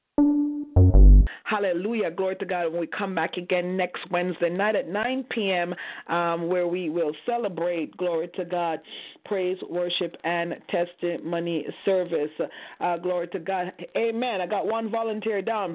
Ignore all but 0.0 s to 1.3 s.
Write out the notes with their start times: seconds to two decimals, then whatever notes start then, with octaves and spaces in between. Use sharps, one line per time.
0.18 D4
0.76 F#2
0.94 G1